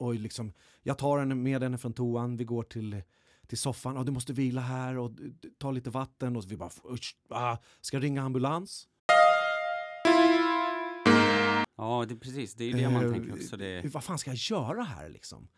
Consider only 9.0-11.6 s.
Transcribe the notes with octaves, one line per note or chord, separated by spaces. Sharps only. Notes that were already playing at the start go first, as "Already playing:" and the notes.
D#5 F5
E4 F4
G#2 A#3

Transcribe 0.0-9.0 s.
Och liksom, jag tar henne med henne från toan, vi går till, till soffan, och du måste vila här och ta lite vatten. Och vi bara, ah, ska jag ringa ambulans?